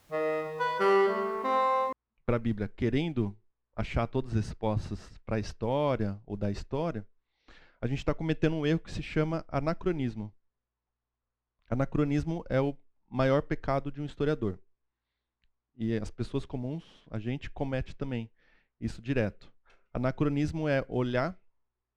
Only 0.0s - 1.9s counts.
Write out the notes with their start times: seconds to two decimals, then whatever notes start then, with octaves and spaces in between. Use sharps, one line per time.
0.12 D#3
0.60 B4
0.80 G3
1.08 A3
1.44 C4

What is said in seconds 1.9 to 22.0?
para a Bíblia querendo achar todas as respostas para a história ou da história, a gente está cometendo um erro que se chama anacronismo. Anacronismo é o maior pecado de um historiador. E as pessoas comuns, a gente comete também isso direto. Anacronismo é olhar